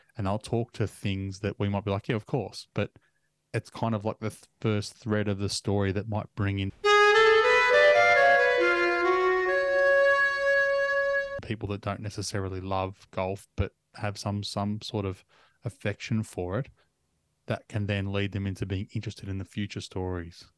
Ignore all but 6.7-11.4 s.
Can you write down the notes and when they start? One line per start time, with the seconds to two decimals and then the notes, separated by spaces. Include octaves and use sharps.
6.84 G#4
7.14 A4
7.43 B4
7.72 D5
7.94 F5
8.15 C#5
8.38 B4
8.59 F4
9.04 F#4
9.47 C#5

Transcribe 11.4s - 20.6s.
people that don't necessarily love golf, but have some some sort of affection for it. That can then lead them into being interested in the future stories.